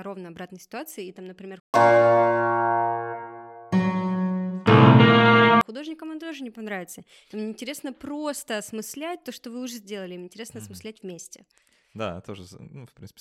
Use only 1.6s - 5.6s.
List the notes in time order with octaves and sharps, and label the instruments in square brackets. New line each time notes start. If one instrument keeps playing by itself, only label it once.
[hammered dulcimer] A#2 F5 C#6
[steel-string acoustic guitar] F#3
[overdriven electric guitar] C2 [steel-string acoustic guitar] A#2 D#3 A3
[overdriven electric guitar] A#3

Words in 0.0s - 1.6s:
ровно обратной ситуации, и там, например,